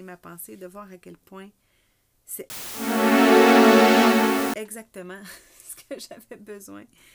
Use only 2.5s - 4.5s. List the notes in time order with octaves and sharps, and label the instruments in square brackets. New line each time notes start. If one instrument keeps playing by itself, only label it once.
[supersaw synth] A3 A#3 C#4 F#4 A4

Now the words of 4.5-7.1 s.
exactement ce que j'avais besoin